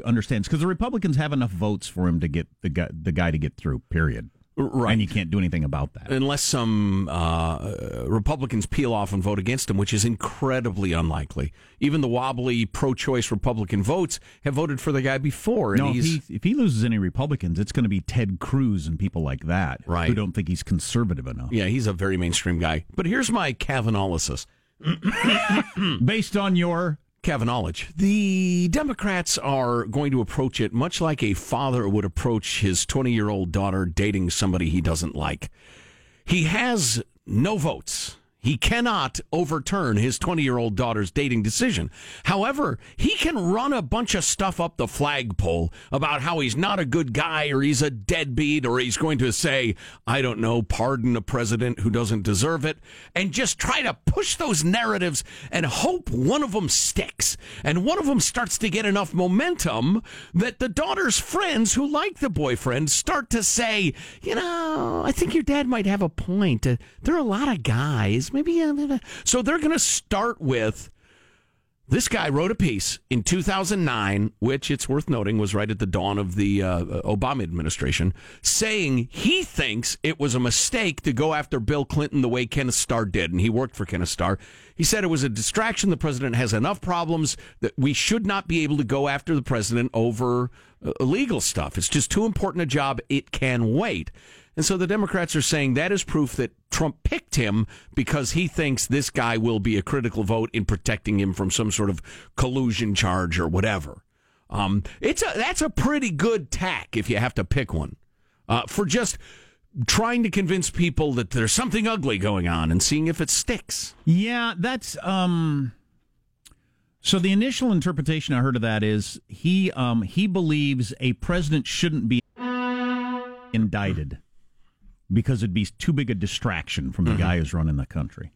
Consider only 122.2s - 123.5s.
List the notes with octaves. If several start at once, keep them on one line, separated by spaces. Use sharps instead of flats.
B3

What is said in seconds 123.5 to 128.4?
indicted because it'd be too big a distraction from the guy who's running the country.